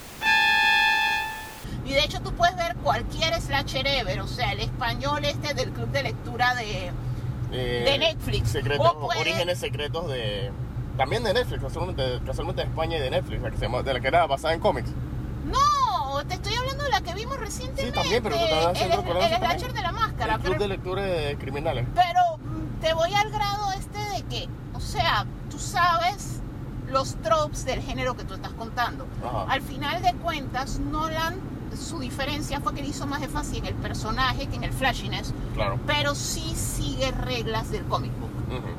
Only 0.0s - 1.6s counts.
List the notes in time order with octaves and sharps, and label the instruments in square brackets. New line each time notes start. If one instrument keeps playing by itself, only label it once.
[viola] G#5 A5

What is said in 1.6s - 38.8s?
Y de hecho tú puedes ver cualquier slasher ever, o sea, el español este del club de lectura de... Eh, De Netflix. Secretos, Orígenes secretos de. También de Netflix, casualmente, casualmente de España y de Netflix, la que, se llama- de la que era basada en cómics. No, te estoy hablando de la que vimos recientemente. también, pero tú estabas el, el, referencia slasher de la máscara. El club pero- de lectura de criminales. Pero mm, te voy al grado este de que, o sea, tú sabes los tropes del género que tú estás contando. Ajá. Al final de cuentas, Nolan, su diferencia fue que le hizo más énfasis en el personaje que en el flashiness, Claro. pero sí sigue reglas del comic book. Ujú.